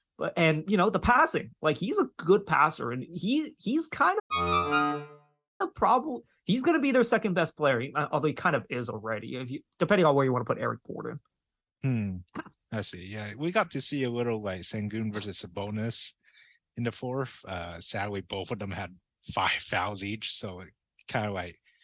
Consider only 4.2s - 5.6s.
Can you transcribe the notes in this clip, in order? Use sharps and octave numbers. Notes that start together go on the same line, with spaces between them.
F2 C#6 D#6
D#6
D6 E6
D3
D#6 F6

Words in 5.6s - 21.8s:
of probably he's going to be their second best player, although he kind of is already. If you depending on where you want to put Eric Gordon. Hmm. I see. Yeah, we got to see a little like Sengun versus Sabonis in the fourth. Uh, sadly, both of them had five fouls each. So it kind of like